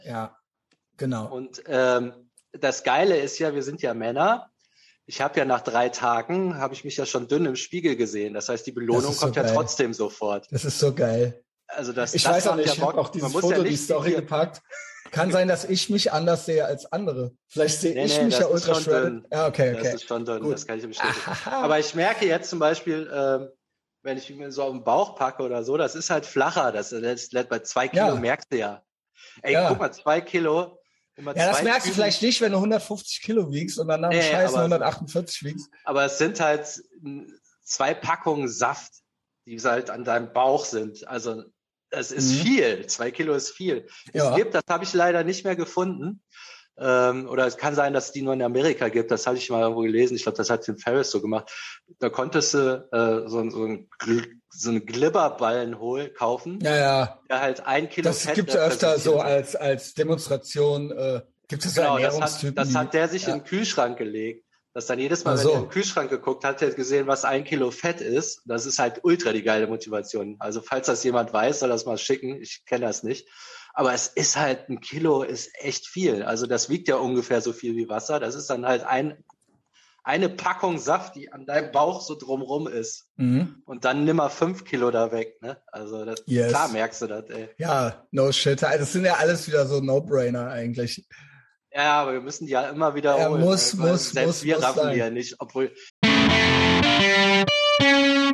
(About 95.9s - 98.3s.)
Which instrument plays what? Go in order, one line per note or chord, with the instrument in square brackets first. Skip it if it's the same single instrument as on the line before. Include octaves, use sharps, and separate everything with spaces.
[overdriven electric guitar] C#3 A3
F2 A3
D4 F4
G3
D5
C#4